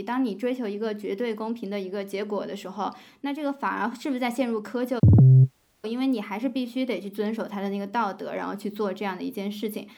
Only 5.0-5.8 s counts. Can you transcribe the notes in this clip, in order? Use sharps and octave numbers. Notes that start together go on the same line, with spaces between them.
G2
F#2
G#2
C3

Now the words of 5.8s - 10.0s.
因为你还是必须得去遵守他的那个道德，然后去做这样的一件事情。